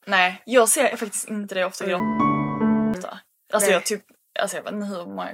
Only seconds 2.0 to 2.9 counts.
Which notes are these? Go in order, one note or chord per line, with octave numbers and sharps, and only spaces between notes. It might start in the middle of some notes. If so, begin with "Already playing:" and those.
Already playing: D3 A3 B5
D3 C#6
A3